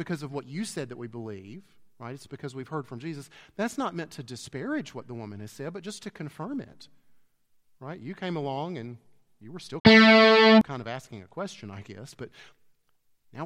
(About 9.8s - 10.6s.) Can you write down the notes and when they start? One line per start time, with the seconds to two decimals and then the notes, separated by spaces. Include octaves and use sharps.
9.86 A3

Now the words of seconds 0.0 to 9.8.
because of what you said that we believe, right? It's because we've heard from Jesus. That's not meant to disparage what the woman has said, but just to confirm it right? You came along and you were still